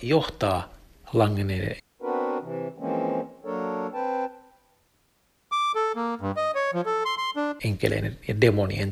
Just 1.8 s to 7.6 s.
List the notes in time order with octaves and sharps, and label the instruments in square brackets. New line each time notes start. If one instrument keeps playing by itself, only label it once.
[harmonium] B3 C4 D4 F#4 A#4 B4
C3 E3
E3 F3 G#3 A#3 C4 C#4
F#3 A#3 D4 A4 A#4 C#5
C4 B4 G5 A5
[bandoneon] D6
A4
A#3
G2
D#5
C#5
F3
A4
C6
C6
D4